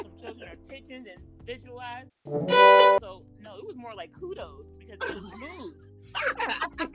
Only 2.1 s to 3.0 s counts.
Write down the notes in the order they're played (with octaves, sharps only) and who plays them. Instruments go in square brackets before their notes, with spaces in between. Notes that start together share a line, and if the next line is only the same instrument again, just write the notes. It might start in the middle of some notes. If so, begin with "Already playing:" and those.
[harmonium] D3
E3
F#3
[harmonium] G3 [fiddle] B4